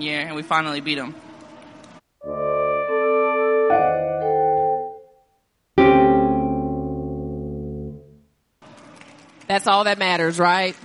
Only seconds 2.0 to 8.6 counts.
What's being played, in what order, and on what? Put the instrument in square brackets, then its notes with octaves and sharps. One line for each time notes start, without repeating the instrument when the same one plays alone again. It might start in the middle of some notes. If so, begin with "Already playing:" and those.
[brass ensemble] D2 C5 D#5 [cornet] D5
[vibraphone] C4 [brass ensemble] A4
[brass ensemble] E2 D#3 [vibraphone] C5 D#5 [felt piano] F#5
[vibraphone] A4 C5 G5
[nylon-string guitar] D2 C4 C#4 G4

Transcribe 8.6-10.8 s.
That's all that matters, right?